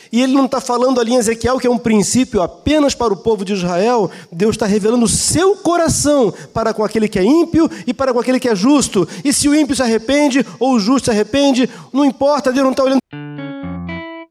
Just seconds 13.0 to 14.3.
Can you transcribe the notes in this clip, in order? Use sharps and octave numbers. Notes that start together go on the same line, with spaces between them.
D3
C#4
F2
E4